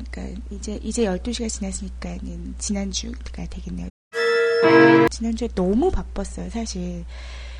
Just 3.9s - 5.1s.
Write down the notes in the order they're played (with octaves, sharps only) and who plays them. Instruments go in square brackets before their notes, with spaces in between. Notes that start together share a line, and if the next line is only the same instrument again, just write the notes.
[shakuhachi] A#4 [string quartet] E5 G#6 A6
[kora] A#2 A#3 [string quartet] C#3 F4 [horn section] E4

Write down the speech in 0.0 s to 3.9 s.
그러니까 이제, 이제 12시가 지났으니까는 지난주가 되겠네요.